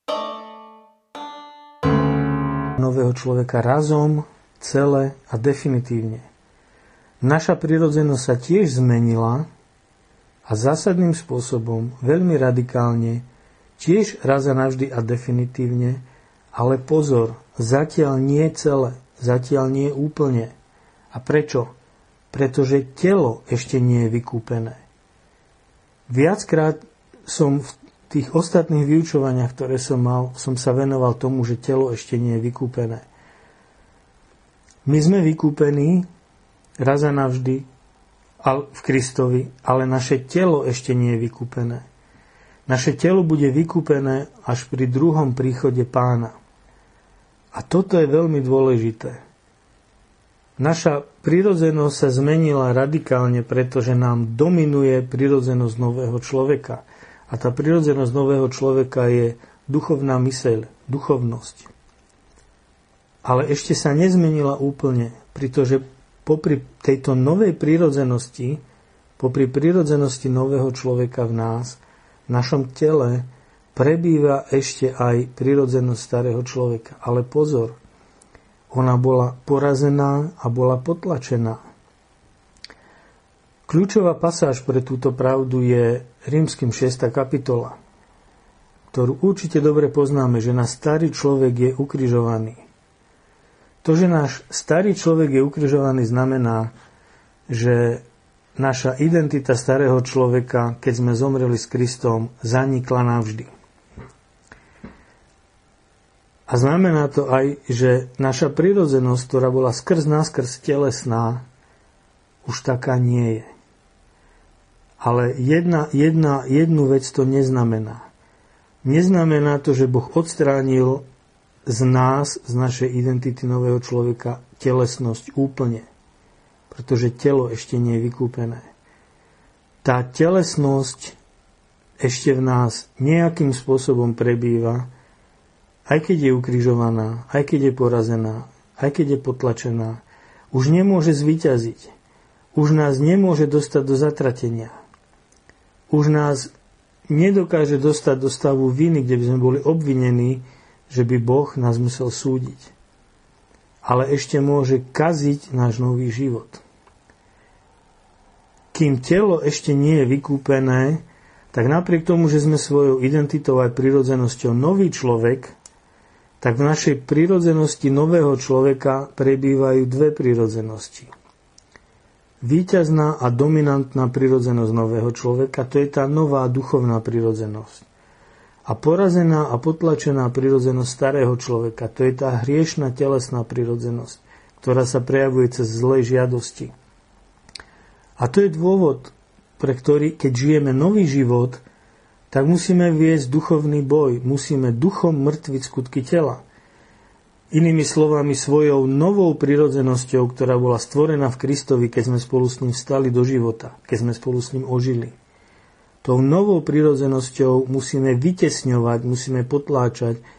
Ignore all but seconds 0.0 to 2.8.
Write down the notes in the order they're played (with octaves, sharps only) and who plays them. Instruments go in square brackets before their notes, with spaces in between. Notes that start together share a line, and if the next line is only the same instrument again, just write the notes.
[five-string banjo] A3 D5 D#5
D4
[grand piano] D2 C#3 [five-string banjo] C4 B4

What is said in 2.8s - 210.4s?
nového človeka razom, celé a definitívne. Naša prirodzenosť sa tiež zmenila a zásadným spôsobom, veľmi radikálne, Tiež raz a navždy a definitívne, ale pozor, zatiaľ nie celé, zatiaľ nie úplne. A prečo? Pretože telo ešte nie je vykúpené. Viackrát som v tých ostatných vyučovaniach, ktoré som mal, som sa venoval tomu, že telo ešte nie je vykúpené. My sme vykúpení raz a navždy v Kristovi, ale naše telo ešte nie je vykúpené. Naše telo bude vykúpené až pri druhom príchode pána. A toto je veľmi dôležité. Naša prirodzenosť sa zmenila radikálne, pretože nám dominuje prirodzenosť nového človeka. A tá prirodzenosť nového človeka je duchovná myseľ, duchovnosť. Ale ešte sa nezmenila úplne, pretože popri tejto novej prirodzenosti, popri prirodzenosti nového človeka v nás, v našom tele prebýva ešte aj prirodzenosť starého človeka. Ale pozor, ona bola porazená a bola potlačená. Kľúčová pasáž pre túto pravdu je rímským 6. kapitola, ktorú určite dobre poznáme, že náš starý človek je ukrižovaný. To, že náš starý človek je ukrižovaný, znamená, že naša identita starého človeka, keď sme zomreli s Kristom, zanikla navždy. A znamená to aj, že naša prirodzenosť, ktorá bola skrz nás, skrz telesná, už taká nie je. Ale jedna, jedna, jednu vec to neznamená. Neznamená to, že Boh odstránil z nás, z našej identity nového človeka, telesnosť úplne pretože telo ešte nie je vykúpené. Tá telesnosť ešte v nás nejakým spôsobom prebýva, aj keď je ukrižovaná, aj keď je porazená, aj keď je potlačená, už nemôže zvyťaziť. Už nás nemôže dostať do zatratenia. Už nás nedokáže dostať do stavu viny, kde by sme boli obvinení, že by Boh nás musel súdiť. Ale ešte môže kaziť náš nový život kým telo ešte nie je vykúpené, tak napriek tomu, že sme svojou identitou aj prirodzenosťou nový človek, tak v našej prirodzenosti nového človeka prebývajú dve prirodzenosti. Výťazná a dominantná prirodzenosť nového človeka, to je tá nová duchovná prirodzenosť. A porazená a potlačená prirodzenosť starého človeka, to je tá hriešná telesná prirodzenosť, ktorá sa prejavuje cez zlej žiadosti a to je dôvod, pre ktorý, keď žijeme nový život, tak musíme viesť duchovný boj, musíme duchom mŕtviť skutky tela. Inými slovami, svojou novou prirodzenosťou, ktorá bola stvorená v Kristovi, keď sme spolu s ním vstali do života, keď sme spolu s ním ožili. Tou novou prirodzenosťou musíme vytesňovať, musíme potláčať,